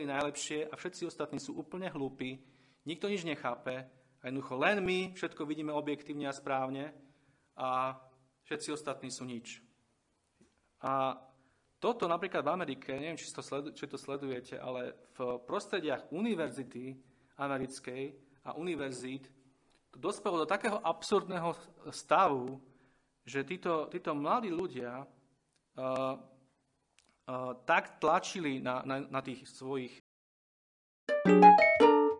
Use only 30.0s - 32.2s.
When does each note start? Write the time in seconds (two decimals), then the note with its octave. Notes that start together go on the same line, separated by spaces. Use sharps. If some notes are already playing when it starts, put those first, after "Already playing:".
31.09 D5
31.25 F#3 D4 G4 G#4
31.42 G#5
31.58 D#5 E5 C#7
31.80 D4 A4 A#4 A#5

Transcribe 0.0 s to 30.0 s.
najlepšie a všetci ostatní sú úplne hlúpi, nikto nič nechápe a jednoducho len my všetko vidíme objektívne a správne a všetci ostatní sú nič. A toto napríklad v Amerike, neviem, či to, sledu, či to sledujete, ale v prostrediach univerzity americkej a univerzít to dospelo do takého absurdného stavu, že títo, títo mladí ľudia uh, uh, tak tlačili na, na, na tých svojich